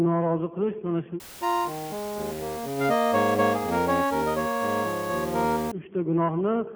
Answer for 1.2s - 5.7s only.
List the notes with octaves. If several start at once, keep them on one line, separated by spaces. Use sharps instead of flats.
F4 A#5
D#3
G#3
D#2
A#3
C#3
F5
A#3 D#5
G#2 C#5
A#3 C#5
G#4
F2
A#4
C#4 C#5
D#2 A#4
D#5
A#3 C#5
G#2
F3
D#2
A#3 A#4